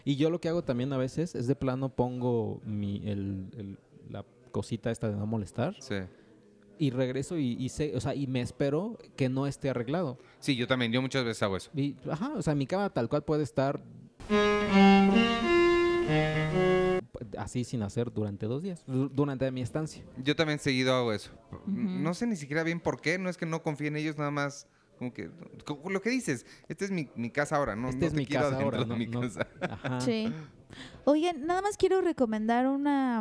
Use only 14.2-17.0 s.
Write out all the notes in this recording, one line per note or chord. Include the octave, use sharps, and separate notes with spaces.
G#3
G3
A#3
F4
D#3
F#3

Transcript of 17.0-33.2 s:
así sin hacer durante dos días, du- durante mi estancia. Yo también seguido hago eso. No sé ni siquiera bien por qué. No es que no confíe en ellos, nada más Como que, como lo que dices, esta es mi, mi casa ahora, no, Esta no es te mi quiero casa dentro ahora, de no- mi no- casa. Ajá. Sí. Oigan, nada más quiero recomendar una...